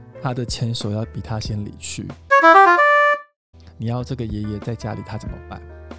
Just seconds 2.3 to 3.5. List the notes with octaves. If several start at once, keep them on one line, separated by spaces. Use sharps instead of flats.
C#5
E4
G4
F4
D5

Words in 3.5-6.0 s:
你要这个爷爷在家里，他怎么办？